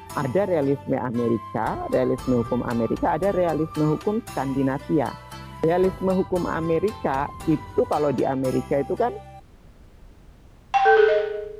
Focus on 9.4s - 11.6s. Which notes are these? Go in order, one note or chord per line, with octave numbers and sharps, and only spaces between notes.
G5
A4
G#4
D#5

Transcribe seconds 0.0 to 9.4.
Ada realisme Amerika, realisme hukum Amerika, ada realisme hukum Skandinavia realisme hukum Amerika itu kalau di Amerika itu kan